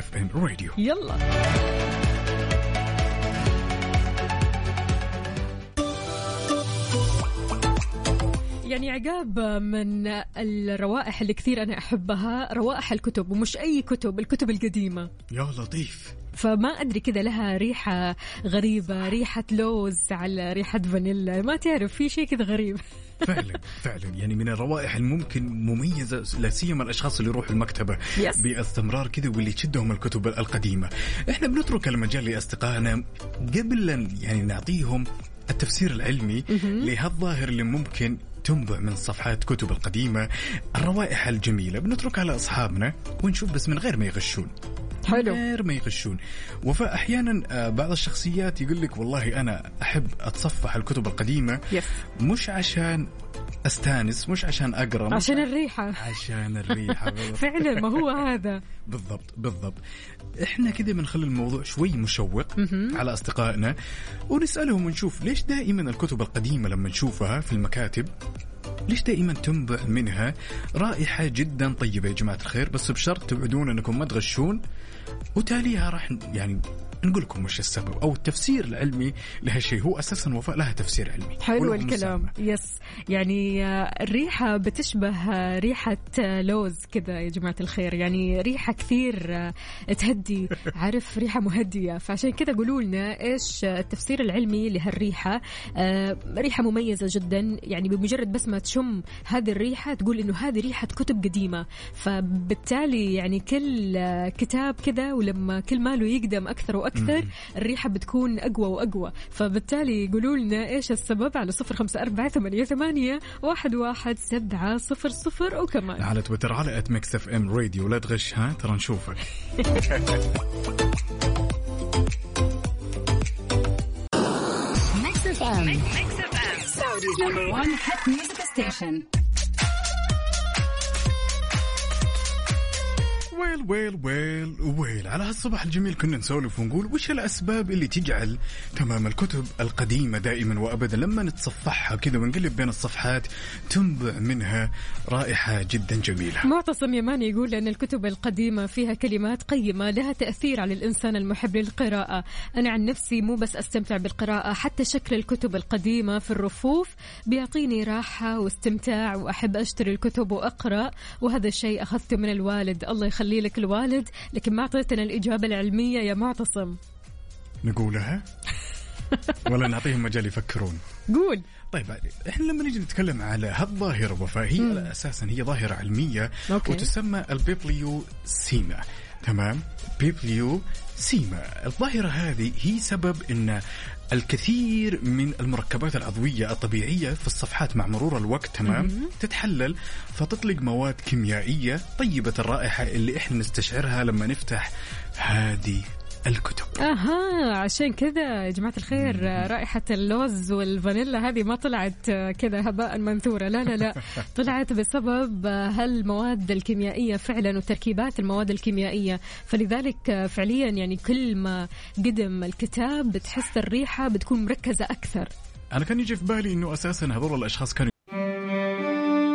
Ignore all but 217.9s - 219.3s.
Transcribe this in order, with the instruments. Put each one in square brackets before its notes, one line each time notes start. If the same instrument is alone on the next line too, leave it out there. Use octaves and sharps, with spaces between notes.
[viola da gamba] G3
G3
D4